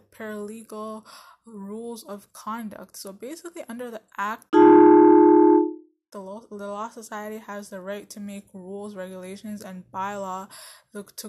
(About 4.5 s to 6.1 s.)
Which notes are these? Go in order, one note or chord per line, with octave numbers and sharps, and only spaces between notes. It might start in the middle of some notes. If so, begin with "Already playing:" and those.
D#4 F4 G#4 A5